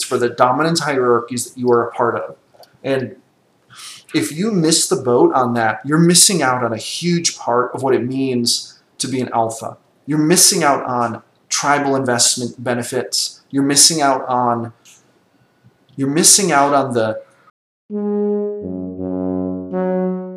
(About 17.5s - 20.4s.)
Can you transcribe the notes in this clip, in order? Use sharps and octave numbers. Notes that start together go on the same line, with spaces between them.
G#3
F#2
F#2
F#3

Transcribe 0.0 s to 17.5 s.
for the dominant hierarchies that you are a part of. And if you miss the boat on that, you're missing out on a huge part of what it means to be an alpha. You're missing out on tribal investment benefits. You're missing out on you're missing out on the